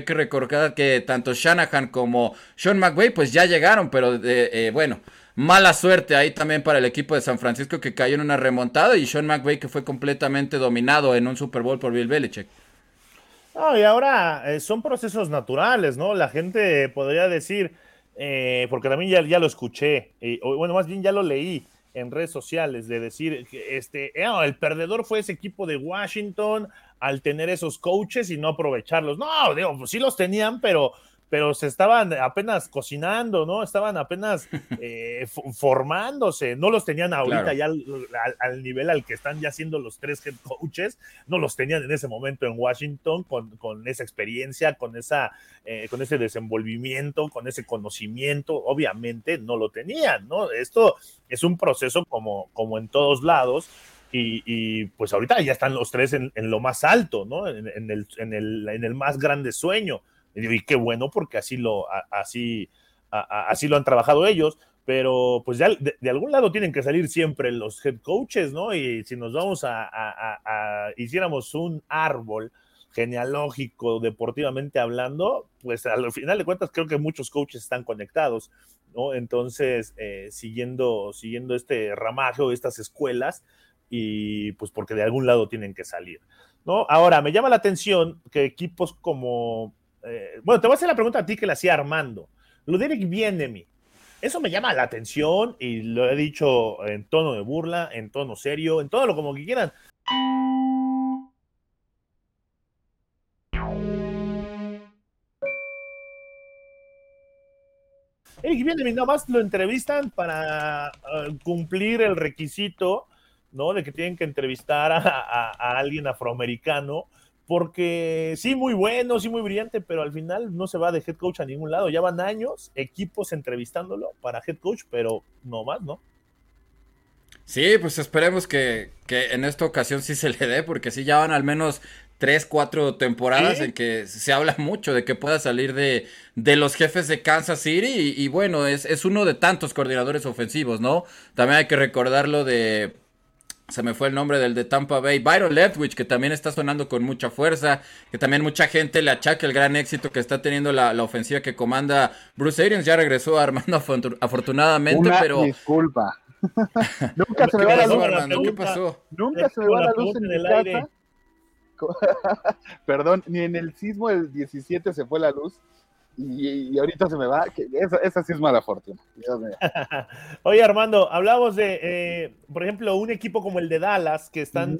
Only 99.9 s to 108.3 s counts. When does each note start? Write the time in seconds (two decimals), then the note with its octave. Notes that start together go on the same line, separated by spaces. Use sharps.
100.08 C4 B5
103.53 A1 G#3
105.42 C#5 D7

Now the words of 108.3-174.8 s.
Eric mí nada más lo entrevistan para eh, cumplir el requisito, ¿no? De que tienen que entrevistar a, alguien afroamericano, porque sí, muy bueno, sí, muy brillante, pero al final no se va de head coach a ningún lado. Ya van años, equipos entrevistándolo para head coach, pero no más, ¿no? Sí, pues esperemos que, en esta ocasión sí se le dé, porque sí ya van al menos tres, cuatro temporadas en que se habla mucho de que pueda salir de, de los jefes de Kansas City y, bueno, es, es, uno de tantos coordinadores ofensivos, ¿no? También hay que recordarlo de se me fue el nombre del de Tampa Bay, Byron Leftwich, que también está sonando con mucha fuerza, que también mucha gente le achaca el gran éxito que está teniendo la, ofensiva que comanda Bruce Arians, ya regresó Armando afortunadamente, pero... Disculpa. Nunca se me va la luz. ¿Qué pasó? Nunca se me va la luz en, el aire. Perdón, ni en el sismo del 17 se fue la luz. Y, ahorita se me va, que esa, sí es mala fortuna. Oye, Armando, hablamos de, eh, por ejemplo, un equipo como el de Dallas, que están